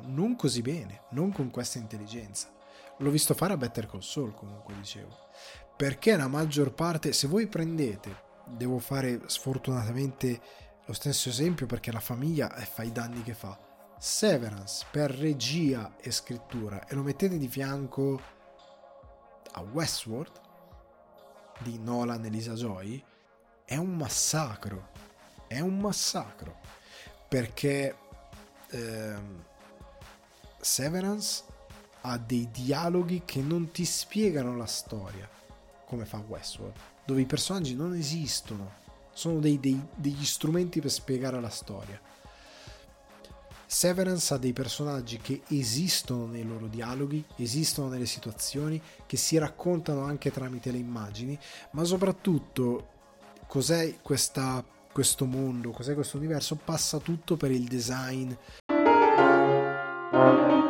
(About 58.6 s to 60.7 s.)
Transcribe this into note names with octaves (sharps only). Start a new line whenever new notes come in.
D4 E4
G#4 A#4
G4 A4
C#3 F4 G4
C3 D#4 F4
C#4 D#4
C4 D4
C#4 D#4